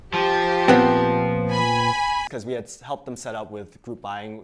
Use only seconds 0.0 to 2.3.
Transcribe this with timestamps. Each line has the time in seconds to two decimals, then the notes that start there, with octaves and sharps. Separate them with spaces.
0.14 F3 G4
0.68 A#2 B3 C4
1.51 G#5 B5